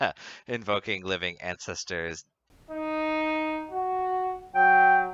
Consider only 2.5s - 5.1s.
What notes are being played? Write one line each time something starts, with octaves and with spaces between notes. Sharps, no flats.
D#4
F#4
F#3 G5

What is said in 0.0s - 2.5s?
invoking living ancestors.